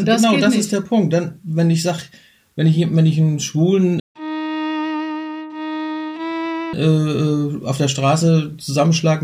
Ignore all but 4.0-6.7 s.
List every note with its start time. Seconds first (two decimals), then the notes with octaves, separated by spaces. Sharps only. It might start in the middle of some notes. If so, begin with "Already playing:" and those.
4.20 D#4
5.53 D#4
6.18 E4